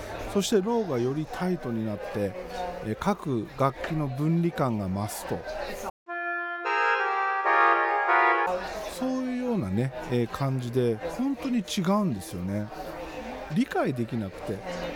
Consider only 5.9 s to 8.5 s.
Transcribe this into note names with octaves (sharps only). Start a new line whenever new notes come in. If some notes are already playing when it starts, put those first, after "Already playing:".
F4
G#4 A#4 C5 G#5 E6 F6
G4
F4 G4 G#4 A#4 C#5 D#5
G#4
F4 F#4 G#4 A#4 B4 C#5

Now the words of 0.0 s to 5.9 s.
そしてローがよりタイトになって、えー各楽器の分離感が増すと